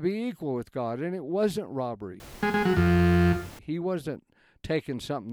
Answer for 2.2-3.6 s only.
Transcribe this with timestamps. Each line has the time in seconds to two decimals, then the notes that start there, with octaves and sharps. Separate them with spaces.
2.43 G#3
2.54 G#3
2.65 F#3
2.77 F2